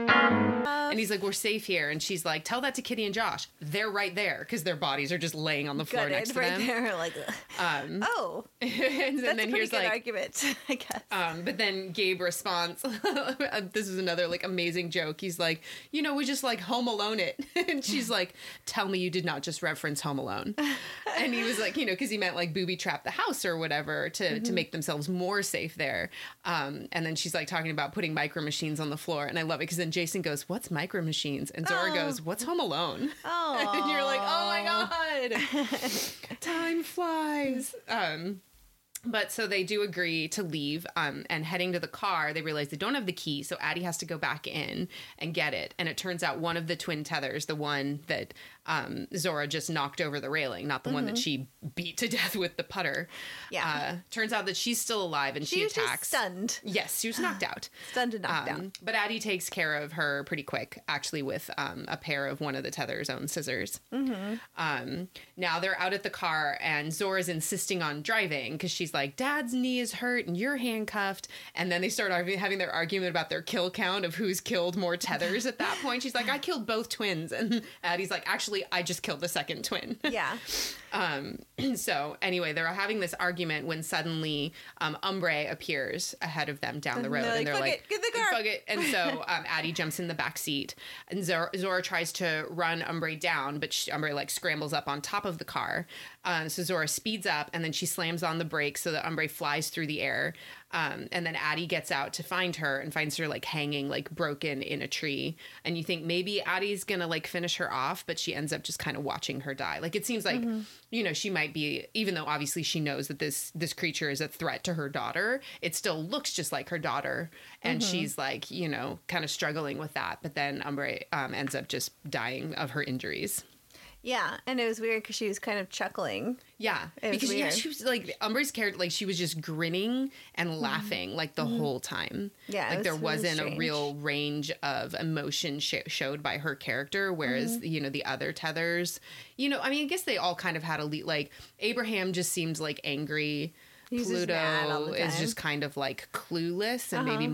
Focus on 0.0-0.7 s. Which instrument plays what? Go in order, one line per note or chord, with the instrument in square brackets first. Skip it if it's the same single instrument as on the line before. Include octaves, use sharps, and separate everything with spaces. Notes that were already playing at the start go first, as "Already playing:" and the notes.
Already playing: [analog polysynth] A#3
[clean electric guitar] G#3 C#4 F4 [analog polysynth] B3
[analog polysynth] A#3
[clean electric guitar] G#2 [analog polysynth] A3